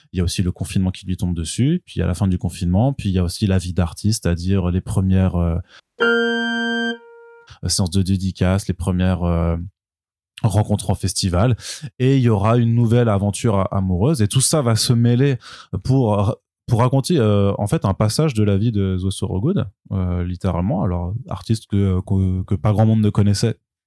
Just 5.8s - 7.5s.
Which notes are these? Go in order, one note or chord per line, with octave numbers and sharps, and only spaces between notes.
A#3 A#4 F6 G6